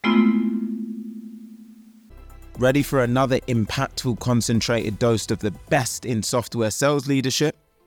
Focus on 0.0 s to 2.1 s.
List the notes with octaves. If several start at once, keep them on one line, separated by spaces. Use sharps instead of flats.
G#3 A3 B3 C4 E4 F4